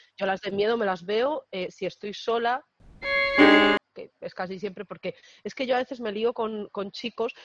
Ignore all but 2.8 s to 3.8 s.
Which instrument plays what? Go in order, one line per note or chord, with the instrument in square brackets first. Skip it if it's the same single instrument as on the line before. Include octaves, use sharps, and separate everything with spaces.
[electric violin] C#5 C7
[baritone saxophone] G#3 [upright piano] D4 D#4 G4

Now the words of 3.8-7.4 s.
que es casi siempre, porque es que yo a veces me lío con, con chicos